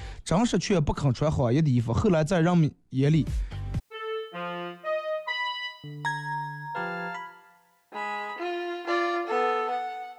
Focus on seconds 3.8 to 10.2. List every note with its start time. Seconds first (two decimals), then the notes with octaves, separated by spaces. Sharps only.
3.92 A4
4.33 F3
4.84 D#5
5.27 B5
5.84 D3
6.05 A#5 G#6
6.75 F3 G4 B4 F5 A5
7.15 B5
7.93 G#3 B5
8.38 F4
8.87 F4 D5
9.27 B3 A4
9.70 F#5